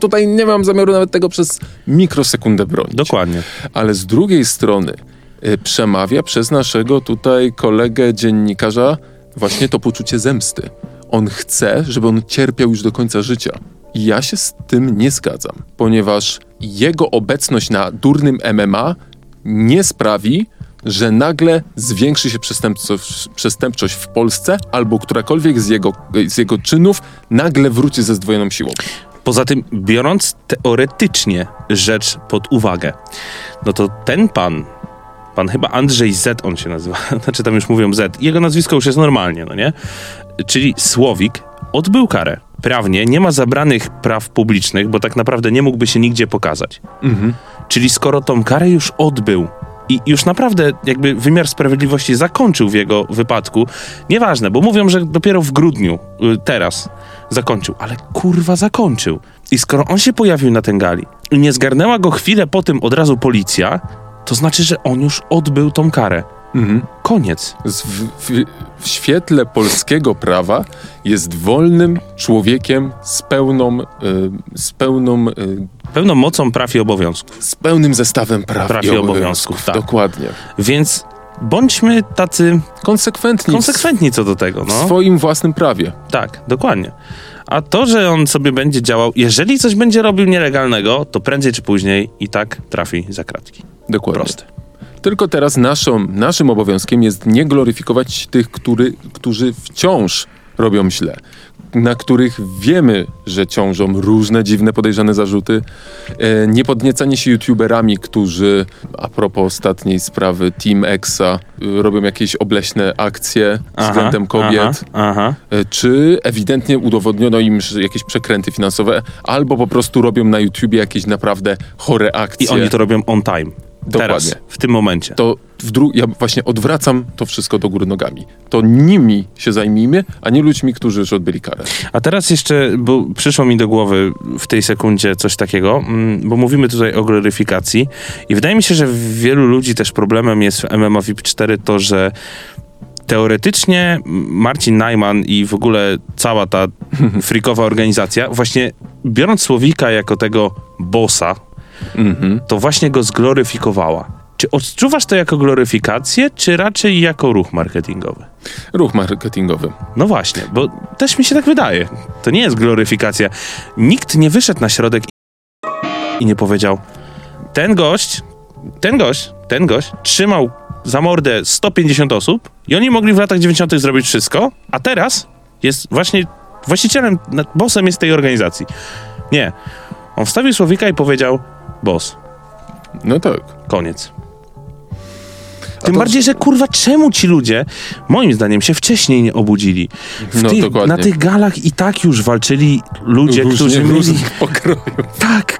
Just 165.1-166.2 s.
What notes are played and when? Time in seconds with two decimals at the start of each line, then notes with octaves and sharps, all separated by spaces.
165.63 C#5 D#5
165.83 D#4 F5
166.02 D5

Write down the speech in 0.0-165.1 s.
tutaj, nie mam zamiaru nawet tego przez mikrosekundę bronić. Dokładnie. Ale z drugiej strony y, przemawia przez naszego tutaj kolegę dziennikarza właśnie to poczucie zemsty. On chce, żeby on cierpiał już do końca życia. I ja się z tym nie zgadzam, ponieważ jego obecność na durnym MMA nie sprawi, że nagle zwiększy się przestępczość, przestępczość w Polsce, albo którakolwiek z jego, z jego czynów nagle wróci ze zdwojoną siłą. Poza tym, biorąc teoretycznie rzecz pod uwagę, no to ten pan, pan chyba Andrzej Z, on się nazywa, znaczy tam już mówią Z, jego nazwisko już jest normalnie, no nie? Czyli Słowik odbył karę. Prawnie nie ma zabranych praw publicznych, bo tak naprawdę nie mógłby się nigdzie pokazać. Czyli skoro tą karę już odbył i już naprawdę jakby wymiar sprawiedliwości zakończył w jego wypadku, nieważne, bo mówią, że dopiero w grudniu, y, teraz, zakończył, ale kurwa zakończył. I skoro on się pojawił na ten gali i nie zgarnęła go chwilę po tym od razu policja, to znaczy, że on już odbył tą karę. Koniec. Z- w, w, w świetle polskiego prawa jest wolnym człowiekiem z pełną, y, z pełną, y, Pełną mocą praw i obowiązków. z pełnym zestawem praw, Praw i i obowiązków. obowiązków, tak. Dokładnie. Więc bądźmy tacy Konsekwentni, konsekwentni co do tego. w No. swoim własnym prawie. Tak, dokładnie. A to, że on sobie będzie działał, jeżeli coś będzie robił nielegalnego, to prędzej czy później i tak trafi za kratki. Dokładnie. Proste. Tylko teraz naszą, naszym obowiązkiem jest nie gloryfikować tych, który, którzy wciąż robią źle, na których wiemy, że ciążą różne dziwne podejrzane zarzuty, e, nie podniecanie się youtuberami, którzy a propos ostatniej sprawy Team Exa y, robią jakieś obleśne akcje względem kobiet. Aha, aha. E, czy ewidentnie udowodniono im jakieś przekręty finansowe, albo po prostu robią na YouTubie jakieś naprawdę chore akcje. I oni to robią on time. Teraz, Dokładnie. w tym momencie. to w dru- ja właśnie odwracam to wszystko do góry nogami. To nimi się zajmijmy, a nie ludźmi, którzy już odbyli karę. A teraz jeszcze, bo przyszło mi do głowy w tej sekundzie coś takiego, mm, bo mówimy tutaj o gloryfikacji i wydaje mi się, że wielu ludzi też problemem jest w MMA VIP 4 to, że teoretycznie Marcin Najman i w ogóle cała ta frikowa organizacja, właśnie biorąc Słowika jako tego bossa, to właśnie go zgloryfikowała. Czy odczuwasz to jako gloryfikację, czy raczej jako ruch marketingowy? Ruch marketingowy. No właśnie, bo też mi się tak wydaje. To nie jest gloryfikacja. Nikt nie wyszedł na środek